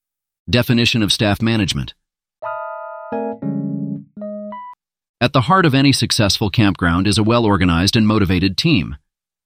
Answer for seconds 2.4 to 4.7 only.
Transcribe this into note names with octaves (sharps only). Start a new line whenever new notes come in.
D#5 E5 A5 B5 D#6 F6
A3 C4 A#4 D5 E5 G#5
D3 F3 G3 G#3 C#4
G#3 D#5
B5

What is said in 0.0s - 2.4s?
Definition of Staff Management